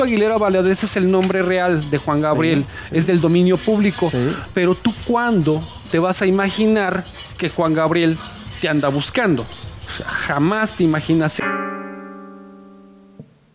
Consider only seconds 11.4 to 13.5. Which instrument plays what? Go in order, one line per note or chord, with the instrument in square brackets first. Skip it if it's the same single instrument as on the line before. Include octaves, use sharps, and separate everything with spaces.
[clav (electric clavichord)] G3 C#4 D4 G#4